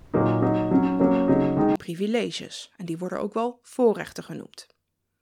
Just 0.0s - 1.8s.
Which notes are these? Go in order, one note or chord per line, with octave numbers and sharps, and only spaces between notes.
A#2 F#3 A#3 D#4
F#3 D#4
F#3 C#4
F#3 A#3 C#4
C#3 F#3 D#4
D#3 G#3 D#4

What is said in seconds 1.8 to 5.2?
privileges. En die worden ook wel voorrechten genoemd.